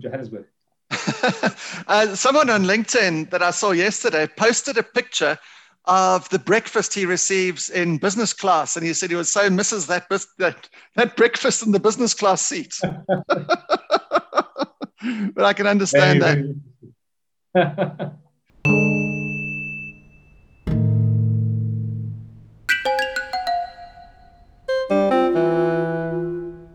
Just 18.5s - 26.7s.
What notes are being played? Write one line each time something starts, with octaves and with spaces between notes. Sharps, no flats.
D3 G#3 E7
A2 D#3
F#6 G6 B6 D7 E7 F#7
C5 G#5
G#6 F7
F#6
F#5
F5
C5
G3 D4
C4 F4
E3
F4